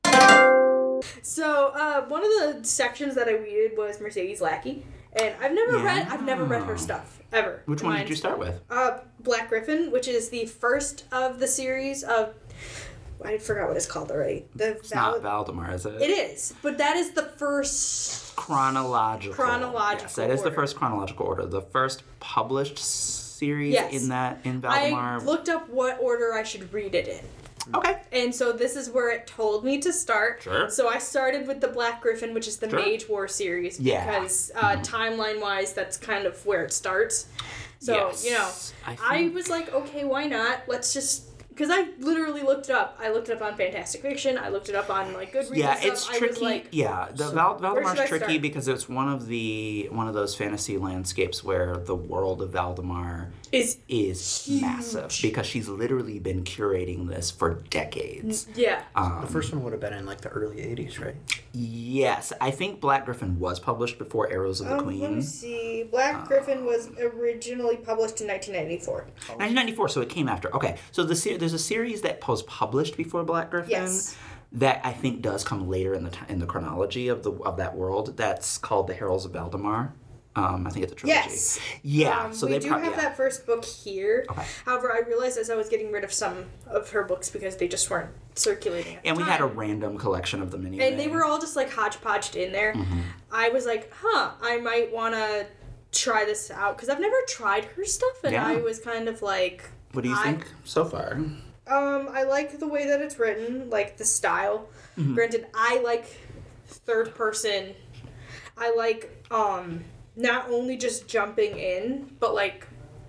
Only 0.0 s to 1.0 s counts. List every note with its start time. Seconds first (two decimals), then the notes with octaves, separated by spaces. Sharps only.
0.05 F4
0.12 C4
0.20 G4
0.28 F5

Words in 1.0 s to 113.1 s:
so uh, one of the sections that I read was Mercedes Lackey, and I've never read I've never read her stuff ever. Which one did you start with? Uh, Black Gryphon, which is the first of the series of. I forgot what it's called already. The It's not Valdemar, is it? It is, but that is the first. Chronological. Chronological Yes, that is the first chronological order. The first published series Yes. in that in Valdemar. I looked up what order I should read it in. Okay. And so this is where it told me to start. Sure. So I started with the Black Gryphon, which is the Sure. Mage War series, Yeah. because uh, timeline wise, that's kind of where it starts. So Yes. you know, I I, was like, okay, why not? Let's just. Because I literally looked it up. I looked it up on Fantastic Fiction. I looked it up on like Goodreads. Yeah, it's tricky. like, yeah, the So, Val- where should I Valdemar's tricky start? because it's one of the one of those fantasy landscapes where the world of Valdemar is is massive because she's literally been curating this for decades. yeah. Um, The first one would have been in like the early '80s, right? yes, I think Black Gryphon was published before Arrows of the Um, let me Queen. see. Black Gryphon was originally published in 1994. 1994, so it came after. Okay, so the ser- there's a series that was published before Black Gryphon. Yes. That I think does come later in the ti in the chronology of the of that world. That's called the Heralds of Valdemar. Um, I think it's a trilogy. Yes. Yeah. Um, so we they do prob- have yeah. that first book here. Okay. However, I realized as I was getting rid of some of her books because they just weren't circulating. At the And we had a random collection of them anyway. and they were all just like hodgepodged in there. Mm-hmm. I was like, huh, I might want to try this out because I've never tried her stuff, and Yeah. I was kind of like, What do you I- think so far? Um, I like the way that it's written, like the style. Mm-hmm. Granted, I like third person. I like um not only just jumping in, but like